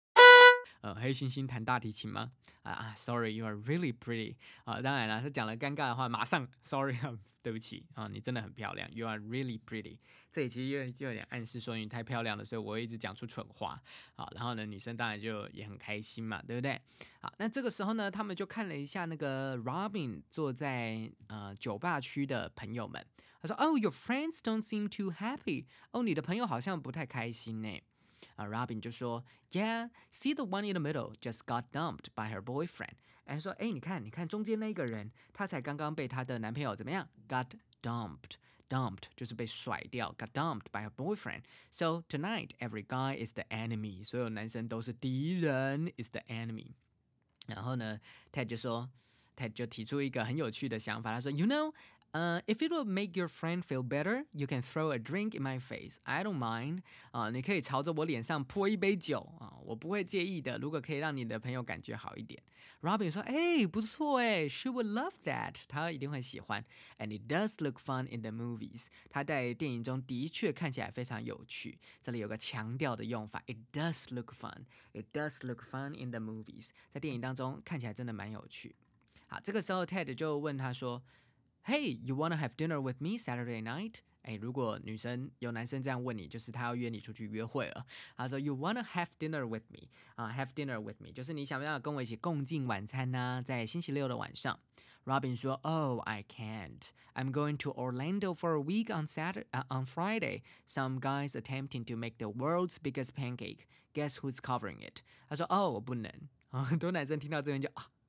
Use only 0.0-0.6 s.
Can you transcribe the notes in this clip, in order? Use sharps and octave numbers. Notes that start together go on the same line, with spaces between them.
B4